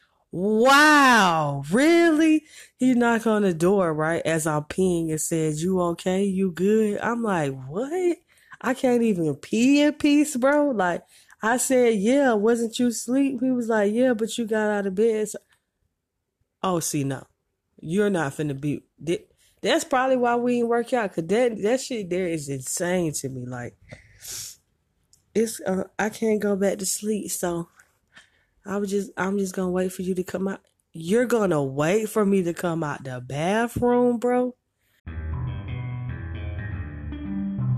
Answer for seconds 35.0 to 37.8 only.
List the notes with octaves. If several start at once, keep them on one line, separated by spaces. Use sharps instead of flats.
D#2
E1
G2
B2
E2
G#2
F#2
D2
D4
G3
B2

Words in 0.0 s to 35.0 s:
Wow, really? He knocked on the door right as I'm peeing and said, You okay? You good? I'm like, What? I can't even pee in peace, bro. Like, I said, Yeah, wasn't you asleep? He was like, Yeah, but you got out of bed. So- oh, see, no, you're not finna be. That's probably why we ain't work out. Cause that, that shit there is insane to me. Like, it's, uh, I can't go back to sleep. So, I was just, I'm just gonna wait for you to come out. You're gonna wait for me to come out the bathroom, bro?